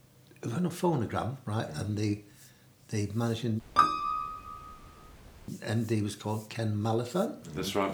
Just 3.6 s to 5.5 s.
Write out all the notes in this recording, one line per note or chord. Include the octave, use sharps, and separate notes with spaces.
D6 D#6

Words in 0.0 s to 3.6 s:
it was on a phonogram, right? And the, the managing